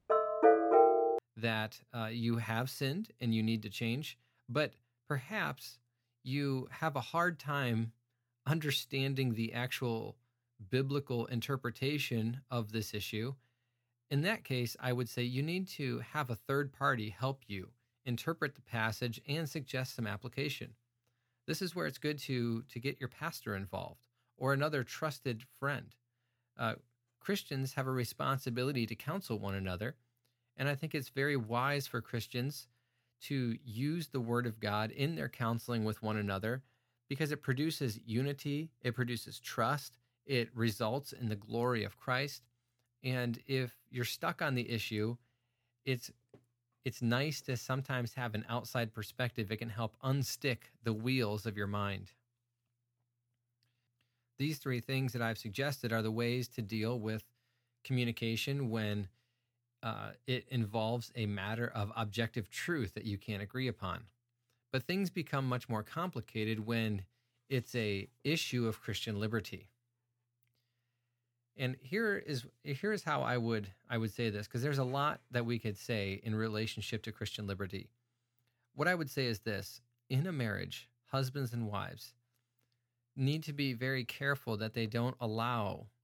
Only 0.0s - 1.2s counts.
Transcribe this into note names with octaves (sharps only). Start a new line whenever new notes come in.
A4 D#5 E5 C6 E6
E4 G#4 A4 C5 D5 F5
F#4 A4 A#4 E5 G5